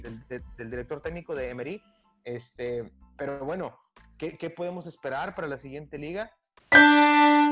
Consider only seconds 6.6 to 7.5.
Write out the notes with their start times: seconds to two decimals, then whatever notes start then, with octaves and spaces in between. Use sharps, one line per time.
6.72 D4 G6 B6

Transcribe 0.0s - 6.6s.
director técnico de Emery. Este, pero bueno, ¿qué, podemos esperar para la siguiente liga?